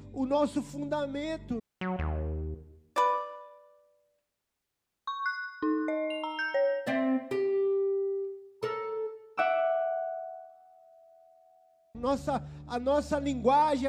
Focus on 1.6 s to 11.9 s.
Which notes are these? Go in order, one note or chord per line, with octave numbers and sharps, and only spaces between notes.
F#3
D#2
B4 D5
C#6
F#6
D#4
D#5
F7
A#5
G6
C#5
C4 D5 E5
G4
A4 A#4
E5 F#5 D6 E6